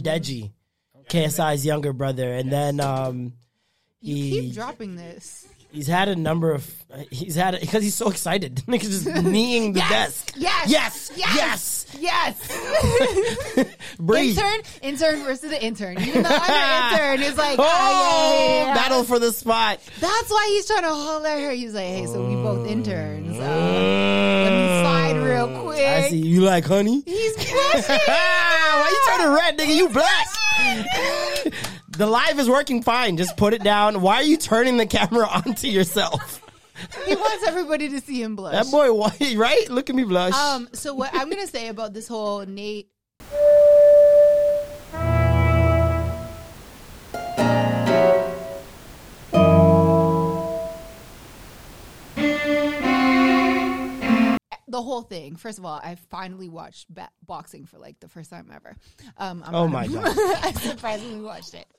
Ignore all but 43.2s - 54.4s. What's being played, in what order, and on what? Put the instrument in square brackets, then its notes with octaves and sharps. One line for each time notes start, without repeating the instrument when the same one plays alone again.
[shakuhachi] D5
[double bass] E2 A#2 [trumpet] E4
[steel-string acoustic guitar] F5
F2 A#2 G#3 D4 A#5
F3 F#3 C#4 E4 F#4 G4
[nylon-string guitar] F#2 E3 D#5 [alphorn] E4
[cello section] D4
C4 F4 F#4
A3 A#3 C4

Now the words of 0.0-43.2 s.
Deji, KSI's younger brother, and then um, You he keep dropping this. He's had a number of he's had a because he's so excited. Niggas just kneeing the desk. Yes. yes, Yes. yes. Yes. Breathe. intern, intern versus the intern. Even the other intern is like, Oh, ah, yeah, yeah, battle for the spot. That's why he's trying to holler at her. He's like, hey, so we both interns. Uh, let me slide real quick. I see you like honey. He's pushing. Why you turning red, nigga? You black. The live is working fine. Just put it down. Why are you turning the camera onto yourself? he wants everybody to see him blush. That boy, right? Look at me blush. Um, so what I'm gonna say about this whole Nate,